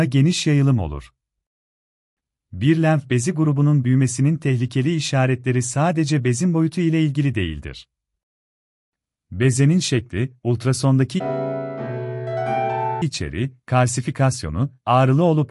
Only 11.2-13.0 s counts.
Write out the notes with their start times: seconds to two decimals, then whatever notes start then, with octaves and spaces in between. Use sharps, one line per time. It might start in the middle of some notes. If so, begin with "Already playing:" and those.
Already playing: C#3 G3 B3 E5 F#5
11.78 B2 A3
12.27 E5
12.37 F#5
12.46 B2 A3 G5
12.70 A5